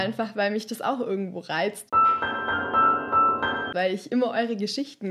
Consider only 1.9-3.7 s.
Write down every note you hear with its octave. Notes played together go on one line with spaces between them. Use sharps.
E6
G6
G6
F6
E6
F6
E6
G6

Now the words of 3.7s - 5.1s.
weil ich immer eure Geschichten